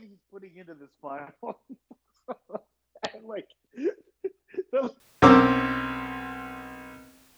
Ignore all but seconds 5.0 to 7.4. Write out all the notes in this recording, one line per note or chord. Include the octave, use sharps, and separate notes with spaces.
B1 C4 C#4 A#4 D6 E6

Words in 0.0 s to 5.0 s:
he's putting into this final, and like the